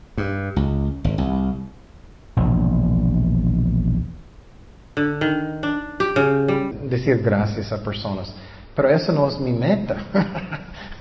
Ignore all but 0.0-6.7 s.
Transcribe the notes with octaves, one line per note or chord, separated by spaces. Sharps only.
G2
C#2
G#1
C2
E1 A#1
D3
D#3
D4
G4
C#3
G3